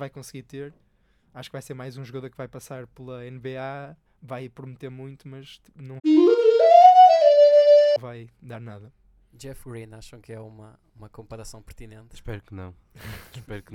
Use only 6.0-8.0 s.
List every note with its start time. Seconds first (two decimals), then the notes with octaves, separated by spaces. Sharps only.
6.05 D#4
6.17 F4
6.27 A#4
6.38 A#4
6.43 A4
6.49 A#4
6.60 E5
6.71 F5
6.82 F#5
6.93 F#5
7.08 E5
7.22 D5
7.37 D5
7.52 D5
7.66 D5